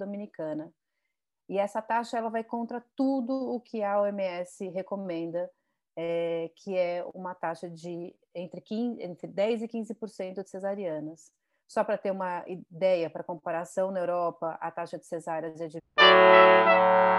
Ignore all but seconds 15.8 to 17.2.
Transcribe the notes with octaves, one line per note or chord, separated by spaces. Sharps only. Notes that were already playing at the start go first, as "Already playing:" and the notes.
A2 F#3 D5
E5
A2 F#3 E5